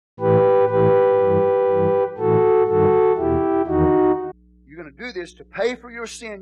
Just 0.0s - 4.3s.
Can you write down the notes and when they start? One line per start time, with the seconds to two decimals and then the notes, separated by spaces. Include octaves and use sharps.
0.20 A2 E3 G4 B4
0.69 A2 E3 G4 B4
1.20 G2 E3
1.69 G2 E3
2.18 A2 E3 F#4 A4
2.68 G2 D#3 F#4 A4
3.17 E2 B2 E4 G4
3.67 E2 D#3 D#4 F#4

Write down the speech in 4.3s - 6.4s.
you're going to do this to pay for your sin,